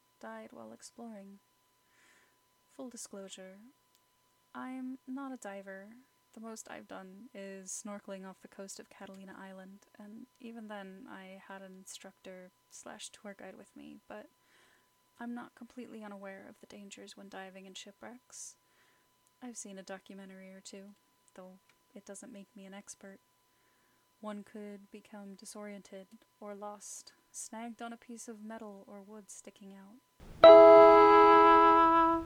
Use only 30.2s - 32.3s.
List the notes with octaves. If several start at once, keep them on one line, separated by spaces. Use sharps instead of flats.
E4 G#4 E5